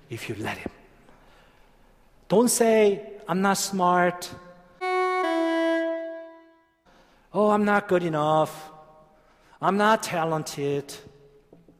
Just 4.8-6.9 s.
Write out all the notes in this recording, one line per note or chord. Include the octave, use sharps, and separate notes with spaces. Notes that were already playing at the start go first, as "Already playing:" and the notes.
Already playing: F#4
E4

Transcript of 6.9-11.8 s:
Oh, I'm not good enough. I'm not talented.